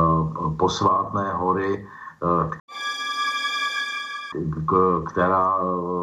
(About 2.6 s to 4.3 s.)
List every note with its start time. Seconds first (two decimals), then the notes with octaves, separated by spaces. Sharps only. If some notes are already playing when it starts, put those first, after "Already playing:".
2.74 D6 G#6